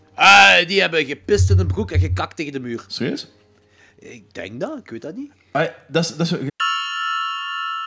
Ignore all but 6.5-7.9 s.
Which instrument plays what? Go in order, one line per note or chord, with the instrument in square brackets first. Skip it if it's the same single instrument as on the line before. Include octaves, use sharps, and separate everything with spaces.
[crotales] C#6 E6 F6 A6 F7 F#7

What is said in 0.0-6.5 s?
Ah, die hebben gepist in een broek en gekakt tegen de muur. Serieus? Ik denk dat, ik weet dat niet. Ah, dat is, dat is,